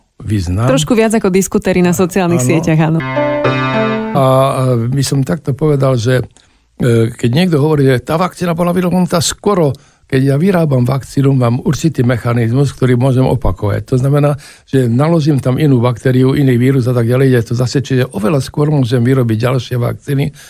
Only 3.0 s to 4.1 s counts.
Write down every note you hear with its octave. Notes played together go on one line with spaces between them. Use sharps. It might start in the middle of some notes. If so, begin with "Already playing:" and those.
Already playing: C3
D4
C3
A3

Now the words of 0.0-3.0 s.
vyznám. Trošku viac ako diskutéry na sociálnych áno, sieťach, áno.